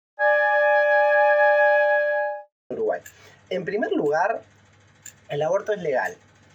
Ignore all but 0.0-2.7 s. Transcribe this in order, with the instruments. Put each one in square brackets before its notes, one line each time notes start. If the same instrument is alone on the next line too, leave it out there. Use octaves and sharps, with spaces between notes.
[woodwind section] D5 G#5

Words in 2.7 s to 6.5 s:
Uruguay. En primer lugar, el aborto es legal,